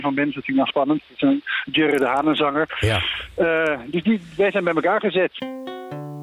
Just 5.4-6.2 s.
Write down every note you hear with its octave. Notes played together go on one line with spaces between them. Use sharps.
C4
F#4
D3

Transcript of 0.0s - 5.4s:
van ben. Dat vind ik nou spannend. Dat is een Jurre de Haan, een zanger. Ja. Dus die, wij zijn bij elkaar gezet.